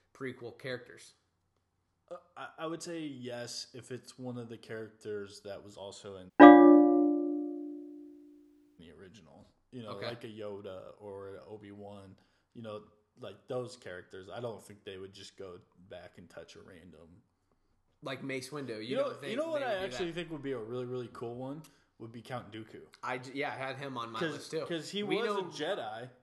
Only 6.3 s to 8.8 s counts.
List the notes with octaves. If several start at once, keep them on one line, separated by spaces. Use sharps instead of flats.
D4 F4 C#5 D5 F5 D6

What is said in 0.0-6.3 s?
prequel characters? I, I would say yes if it's one of the characters that was also in